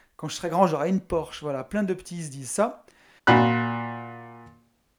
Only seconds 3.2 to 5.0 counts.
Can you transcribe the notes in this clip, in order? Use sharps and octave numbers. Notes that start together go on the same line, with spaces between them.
A#2 F#4 B5 F#6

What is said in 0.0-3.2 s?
Quand je serai grand, j'aurai une Porsche. Voilà, plein de petits se disent ça.